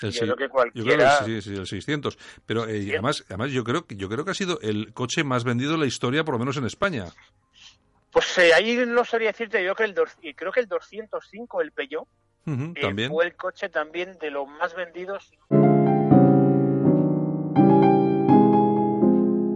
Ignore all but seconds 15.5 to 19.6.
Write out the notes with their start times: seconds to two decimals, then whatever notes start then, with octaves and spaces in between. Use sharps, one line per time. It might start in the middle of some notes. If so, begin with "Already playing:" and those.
Already playing: D3 F3 G#3 C#4 E5
15.63 F5
15.86 G5
16.11 C#3 E3 G3 C4 F#5
16.84 D#3 F#3 B3 D4
17.56 C#3 E3 G3 G5
17.69 G#5
17.82 G5
18.28 C3 E3 G#3 G#5
18.53 G#5
18.76 G#5
19.01 F3 G#3 C4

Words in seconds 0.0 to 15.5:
El yo sí- creo que yo cualquiera... creo que sí, sí, el 600. Pero eh, además, además yo creo que yo creo que ha sido el coche más vendido en la historia, por lo menos en España. Pues eh, ahí no sabría decirte, yo creo que el, creo que el 205, el Peugeot, Eh, También. fue el coche también de los más vendidos